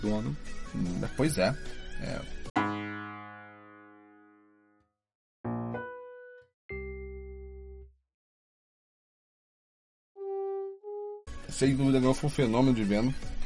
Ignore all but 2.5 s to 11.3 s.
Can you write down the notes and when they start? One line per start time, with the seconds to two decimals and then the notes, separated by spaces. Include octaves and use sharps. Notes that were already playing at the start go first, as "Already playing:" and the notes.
2.56 G#2 B5
5.44 A#1
5.74 B4
6.69 C2 G4 C7
10.17 G4
10.83 G#4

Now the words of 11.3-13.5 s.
Sem dúvida nenhuma foi um fenômeno de venda.